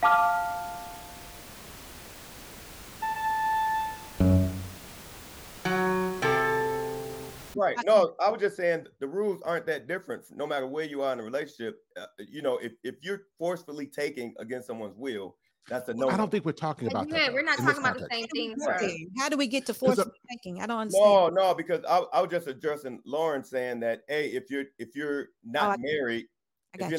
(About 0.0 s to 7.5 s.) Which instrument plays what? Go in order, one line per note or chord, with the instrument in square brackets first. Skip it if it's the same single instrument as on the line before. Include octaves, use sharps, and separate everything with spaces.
[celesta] F5 A5 D6 F6
[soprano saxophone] A5
A5
[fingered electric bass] F#2
[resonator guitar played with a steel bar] F#3
C3 A4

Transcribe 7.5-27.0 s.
Right. No, I was just saying the rules aren't that different no matter where you are in a relationship. Uh, you know, if, if you're forcefully taking against someone's will, that's a no. I don't think we're talking about yeah, that. We're not talking about context. the same thing. How do we get to forceful thinking? I don't understand. No, no, because I, I was just addressing Lauren saying that hey, if you're if you're not oh, married, if you're you.